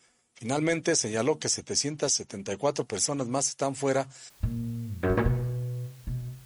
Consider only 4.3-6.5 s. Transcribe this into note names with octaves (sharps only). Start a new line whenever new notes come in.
A#2
E2
F#2
G2
A#2
B2
B2